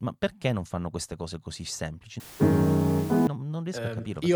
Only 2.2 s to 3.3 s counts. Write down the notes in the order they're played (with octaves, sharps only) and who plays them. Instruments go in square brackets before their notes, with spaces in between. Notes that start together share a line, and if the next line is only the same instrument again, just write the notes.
[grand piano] F#2 D#3 G#3
E3 G#3 B3